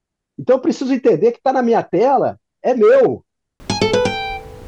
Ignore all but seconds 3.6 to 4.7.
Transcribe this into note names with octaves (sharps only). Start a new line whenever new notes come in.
G#5
A4
B4
G5